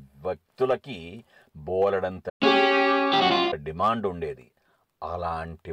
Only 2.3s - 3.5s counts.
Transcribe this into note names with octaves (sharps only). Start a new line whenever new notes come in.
C#4 G4
G4
F#4
F4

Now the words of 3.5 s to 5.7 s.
డిమాండ్ ఉండేది. అలాంటి